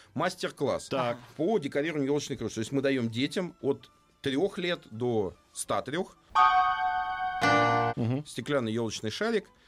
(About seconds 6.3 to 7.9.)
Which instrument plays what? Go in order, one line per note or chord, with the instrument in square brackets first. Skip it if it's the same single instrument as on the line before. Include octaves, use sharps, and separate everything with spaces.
[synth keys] F#5 G6 [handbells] A5 C#6 D#6
[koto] A#2 D4